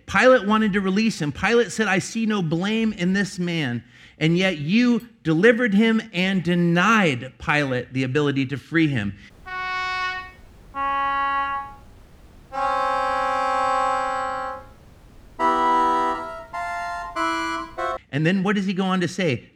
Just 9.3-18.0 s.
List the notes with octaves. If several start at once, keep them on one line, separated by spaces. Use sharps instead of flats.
F#4
C#4
C4 C#4
B3 E4 G4 E5 A#5 B5
E5 A#5 F6
F5 A5 A#5 C6
E4 E5 C6 D6 F#6
F4 F#4 C5 E5 F#5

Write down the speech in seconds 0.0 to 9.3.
Pilate wanted to release him. Pilate said, I see no blame in this man. And yet you delivered him and denied Pilate the ability to free him.